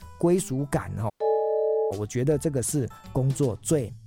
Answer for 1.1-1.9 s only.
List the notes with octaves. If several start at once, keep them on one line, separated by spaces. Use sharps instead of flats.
A4 D5 D#5 G#5